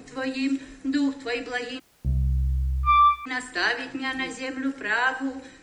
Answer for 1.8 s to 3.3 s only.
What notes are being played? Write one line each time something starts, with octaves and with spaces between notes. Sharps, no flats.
C2
D6